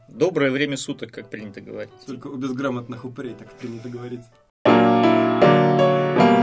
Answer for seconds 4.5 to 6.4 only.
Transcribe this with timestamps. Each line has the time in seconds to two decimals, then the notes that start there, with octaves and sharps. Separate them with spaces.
4.65 A#2 F#3 A#3 D4
5.03 E4
5.42 D3 F#3 A#3 D5
5.79 C#5
6.16 B2 G3 A#3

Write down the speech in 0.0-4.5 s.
Доброе время суток, как принято говорить. Только у безграмотных упырей так принято говорить.